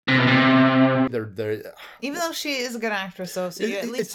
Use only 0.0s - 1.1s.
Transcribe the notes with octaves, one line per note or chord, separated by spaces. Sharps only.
C3
B2
C3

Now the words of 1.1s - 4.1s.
They're they're Even though she is a good actress, so, so you at least it's,